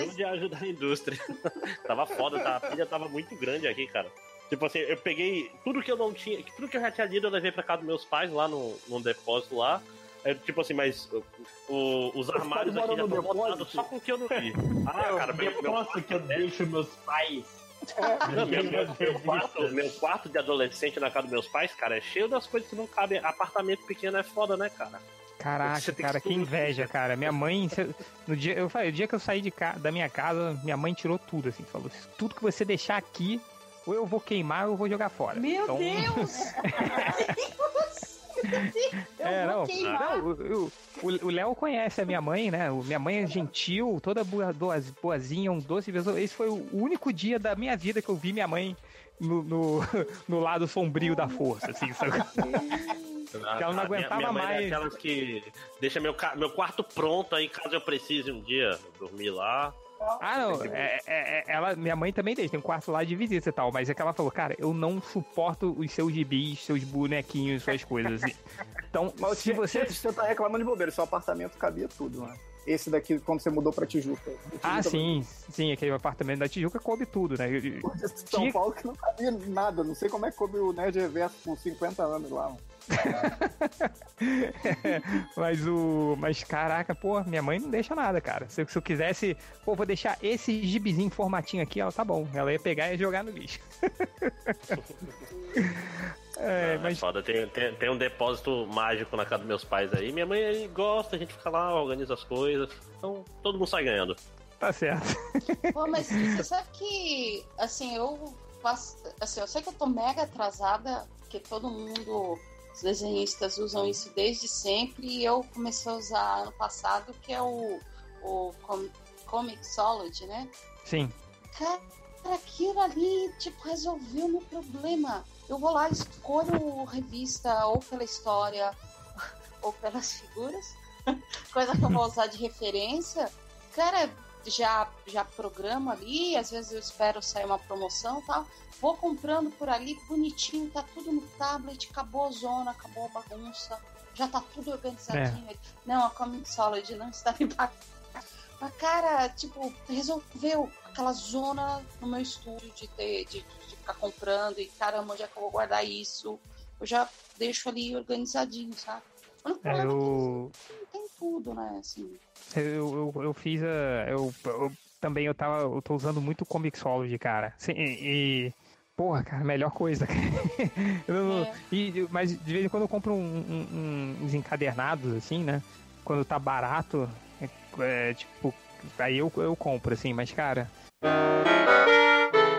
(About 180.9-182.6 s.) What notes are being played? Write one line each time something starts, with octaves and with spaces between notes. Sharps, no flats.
F#2 D#3
F3 G#3 C#4 D#4 E4
G3 B3 C#4 B4 D#5
D4 A#4
C#3 E3 A4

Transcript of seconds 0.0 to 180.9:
ajude a ajudar a indústria. tava foda, tá? a pilha tava muito grande aqui, cara. Tipo assim, eu peguei tudo que eu não tinha, tudo que eu já tinha lido, eu levei pra casa dos meus pais lá no, no depósito lá. É, tipo assim, mas o, os armários aqui já estão botados só com o que eu não vi. Ah, cara, eu posso que eu deixo meus pais é. meu, meu, meu, quarto, meu quarto de adolescente na casa dos meus pais, cara, é cheio das coisas que não cabem. Apartamento pequeno é foda, né, cara? Caraca, cara, que, que inveja, cara. Minha mãe, no dia, eu falei, o dia que eu saí de ca, da minha casa, minha mãe tirou tudo, assim, falou: tudo que você deixar aqui, ou eu vou queimar ou eu vou jogar fora. Meu então... Deus! é, não, não, o Léo conhece a minha mãe, né? Minha mãe é gentil, toda boa, boazinha, um doce. Esse foi o único dia da minha vida que eu vi minha mãe no, no, no lado sombrio da força, assim, sabe? que ela não aguentava minha, minha mais. É aquelas que deixa meu, meu quarto pronto aí caso eu precise um dia dormir lá. Ah, não. É, é, é, ela, minha mãe também deixa, tem um quarto lá de visita e tal. Mas é que ela falou, cara, eu não suporto os seus gibis, seus bonequinhos, suas coisas. Então, mas se você. Você tá reclamando de bobeira, seu apartamento cabia tudo, né? Esse daqui, quando você mudou pra Tijuca. Tijuca ah, sim, sim, aquele apartamento da Tijuca coube tudo, né? São Tinha... Paulo que não cabia nada, não sei como é que coube o Nerd Reverso por 50 anos lá, mano. mas o. Mas caraca, pô, minha mãe não deixa nada, cara. Se, se eu quisesse, pô, vou deixar esse gibizinho formatinho aqui, ela tá bom. Ela ia pegar e ia jogar no lixo. É, ah, mas... foda, tem, tem, tem, um depósito mágico na casa dos meus pais aí. Minha mãe aí gosta, a gente fica lá, organiza as coisas. Então todo mundo sai ganhando. Tá certo. Pô, mas você sabe que, assim, eu faço. Assim, eu sei que eu tô mega atrasada, porque todo mundo os desenhistas usam isso desde sempre e eu comecei a usar ano passado, que é o, o Com Comixology, né? Sim. Cara, aquilo ali, tipo, resolveu o meu problema. Eu vou lá, escolho revista ou pela história ou pelas figuras, coisa que eu vou usar de referência. Cara, já, já programa ali, às vezes eu espero sair uma promoção e tal. Vou comprando por ali, bonitinho, tá tudo no tablet, acabou a zona, acabou a bagunça, já tá tudo organizadinho. É. Não, a Comic Solid não está me Mas, cara, tipo, resolveu aquela zona no meu estúdio de ter, de, de ficar comprando e caramba, onde é que eu vou guardar isso? Eu já deixo ali organizadinho, sabe? É, eu... Tem tudo, né? Assim. Eu, eu, eu fiz a. Eu, eu, também eu tava. Eu tô usando muito Comixology, cara. Sim, e, e Porra, cara, melhor coisa. eu, é. e, mas de vez em quando eu compro um, um, uns encadernados, assim, né? Quando tá barato, é, é, tipo, aí eu, eu compro, assim, mas, cara,